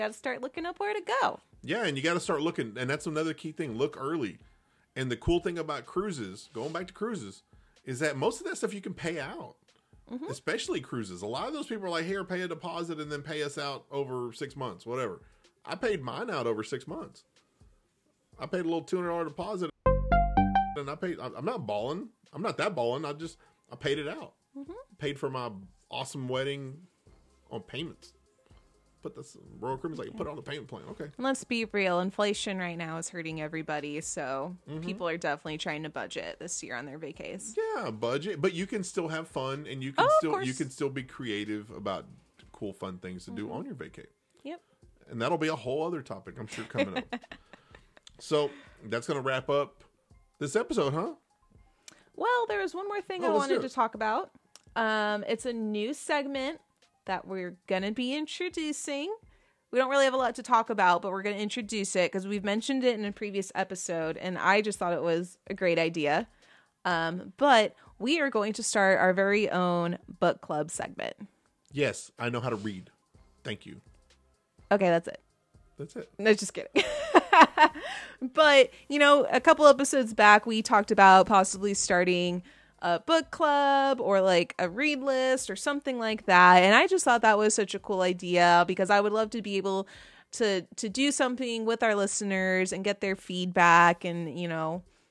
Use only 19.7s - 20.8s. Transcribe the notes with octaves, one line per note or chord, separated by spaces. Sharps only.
G1 C5
G1 F5
G2 G5
G5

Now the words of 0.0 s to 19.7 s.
got to start looking up where to go. Yeah, and you got to start looking, and that's another key thing. Look early. And the cool thing about cruises, going back to cruises, is that most of that stuff you can pay out, mm-hmm. especially cruises. A lot of those people are like, "Here, pay a deposit and then pay us out over six months, whatever." I paid mine out over six months. I paid a little two hundred dollar deposit,